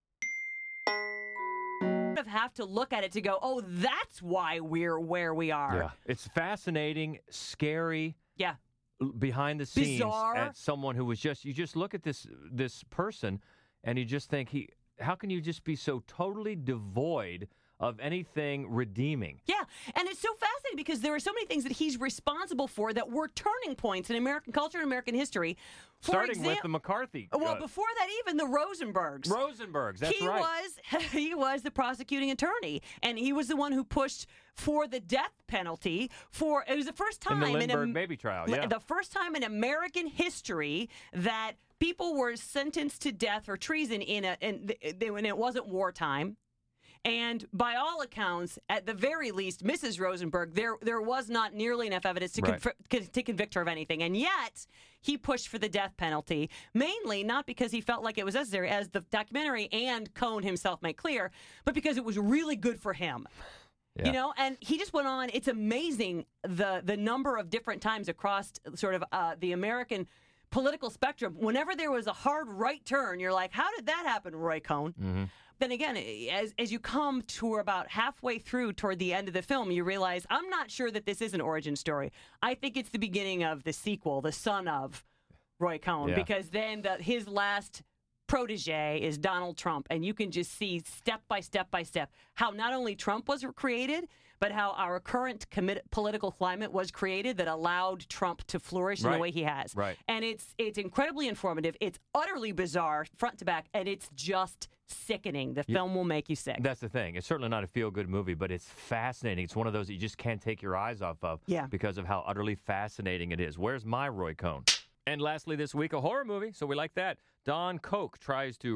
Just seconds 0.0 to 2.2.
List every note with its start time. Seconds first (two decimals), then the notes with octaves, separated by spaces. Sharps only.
0.22 C7
0.87 G#3 B6
1.36 F#4 B5
1.81 F#3 A#3 D#5 G5